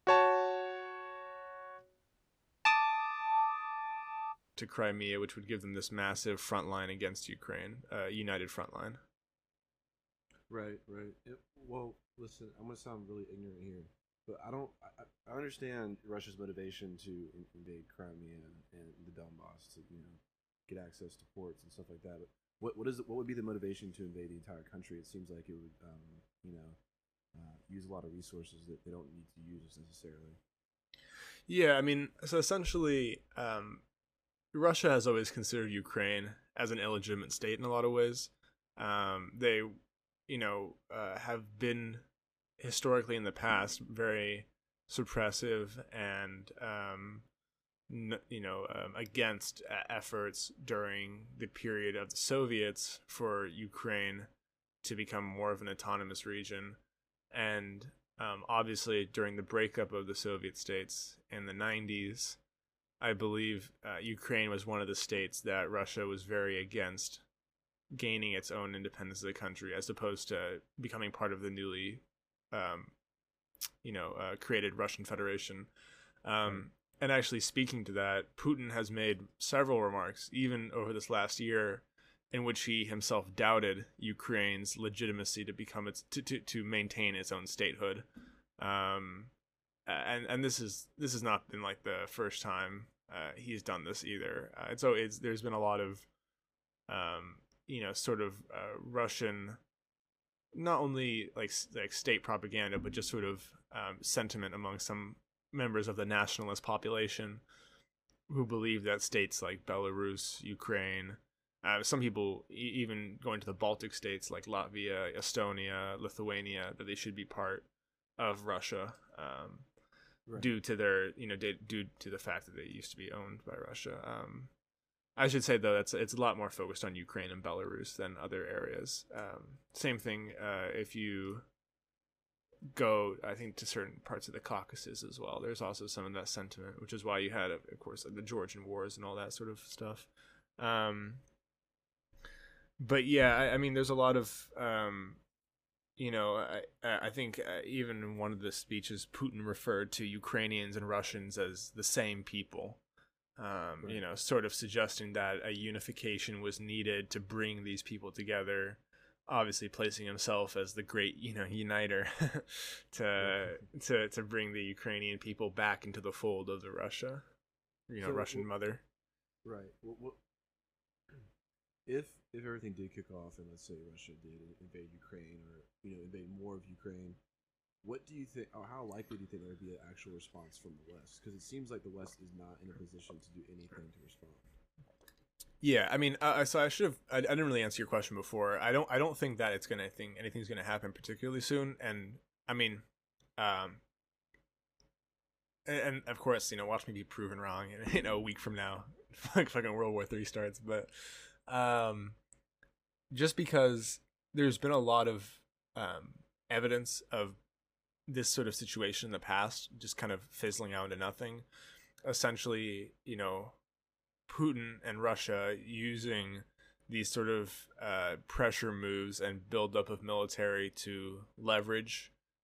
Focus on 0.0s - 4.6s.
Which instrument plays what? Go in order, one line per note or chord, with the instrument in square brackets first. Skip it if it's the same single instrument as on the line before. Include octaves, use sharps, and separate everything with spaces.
[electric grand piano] F#4 C#5 A5
[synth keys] A5 D6 D#6